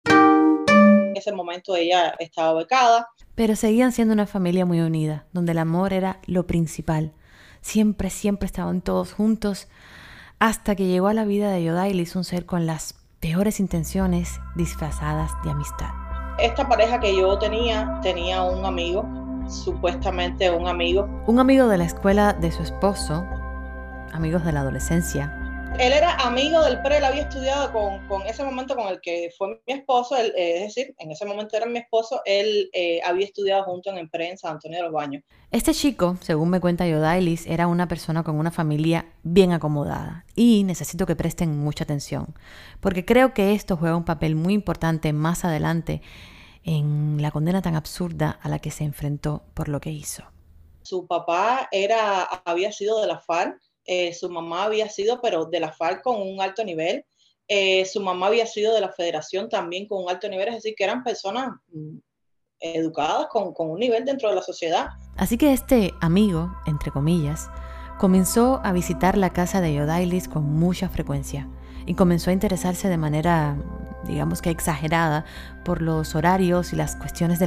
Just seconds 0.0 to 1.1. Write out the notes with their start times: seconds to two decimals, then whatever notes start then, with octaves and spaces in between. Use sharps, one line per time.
0.06 D#4 G4 A#4
0.68 G#3 D5